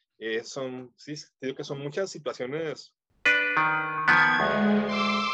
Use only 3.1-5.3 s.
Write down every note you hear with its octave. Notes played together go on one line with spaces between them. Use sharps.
D4 B4
D#3
D#3 F3 B3 G#6
D2 G#3
C6 D6 E6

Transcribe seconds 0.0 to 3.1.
Eh, son, sí, digo que son muchas situaciones